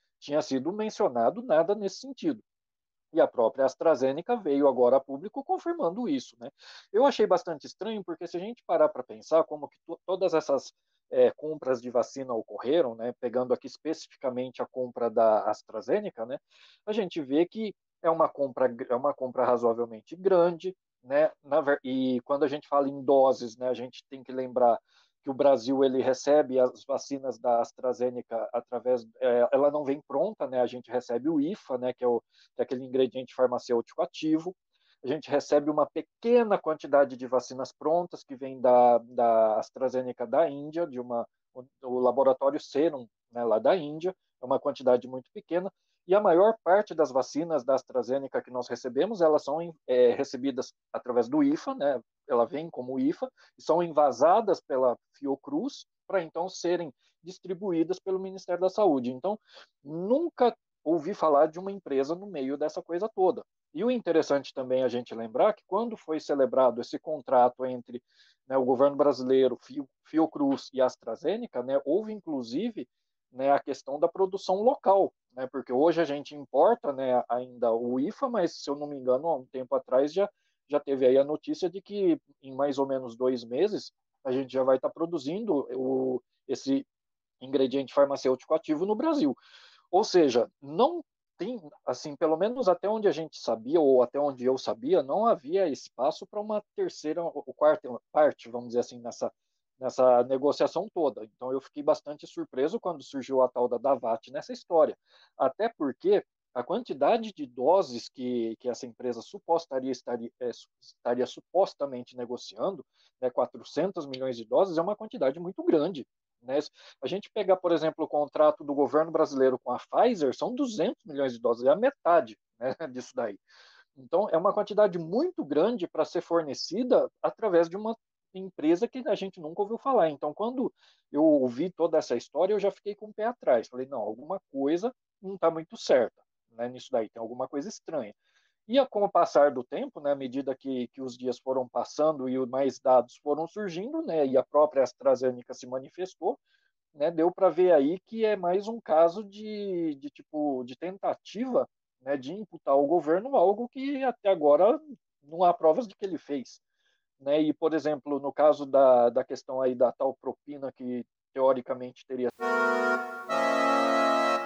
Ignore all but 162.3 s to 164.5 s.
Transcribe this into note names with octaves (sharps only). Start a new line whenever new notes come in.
A3 B3 F#4 A#4
F3 A#3 C#4 D#5 E5 E6